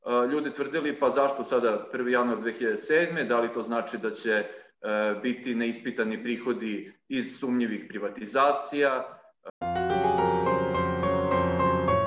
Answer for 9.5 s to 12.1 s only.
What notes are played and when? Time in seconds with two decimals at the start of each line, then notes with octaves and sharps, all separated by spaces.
9.61 F2 F4 F5
9.75 F#4 F#5
9.90 C#3 F#3 G4 G5
10.04 G#4 G#5
10.18 F2 A#4 A#5
10.46 C#3 F#3 C5 C6
10.74 F2 C5 C6
11.03 C#3 F#3 C#5 C#6
11.31 F2 C5 C6
11.59 C#3 F#3 C5 C6
11.88 A2 C#5 C#6